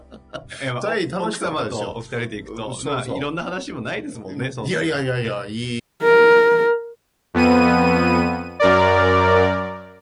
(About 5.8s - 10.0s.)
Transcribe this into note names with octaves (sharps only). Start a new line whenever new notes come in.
A#4
F2 B3 D#7
F#2 A#4 D5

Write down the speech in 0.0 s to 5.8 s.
タイ楽しかったですよ奥様とお二人で行くと、そうそうまあ、いろんな話もないですもんね、いやいやいやいや、い